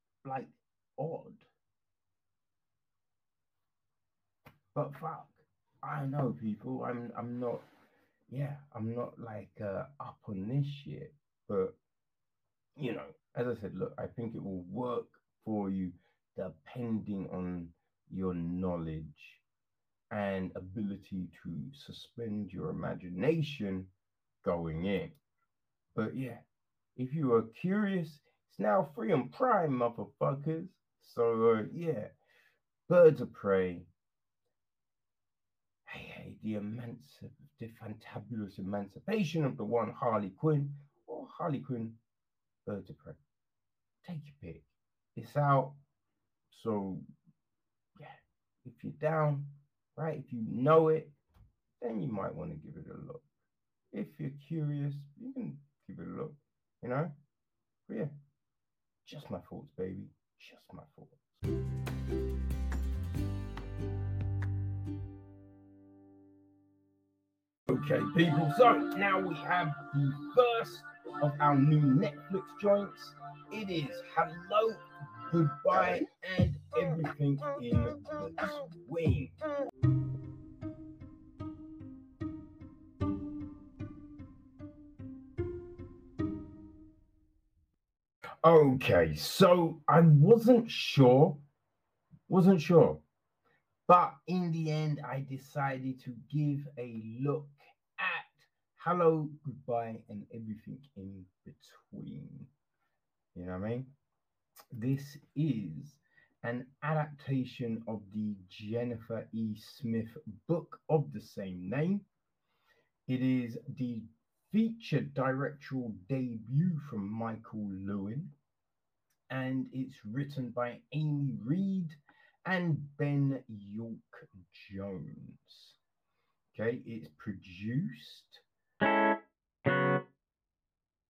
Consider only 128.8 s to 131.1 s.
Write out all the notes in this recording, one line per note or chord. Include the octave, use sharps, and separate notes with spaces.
G#3 C#4 E4 A4
C#3 F#3 B3 F#4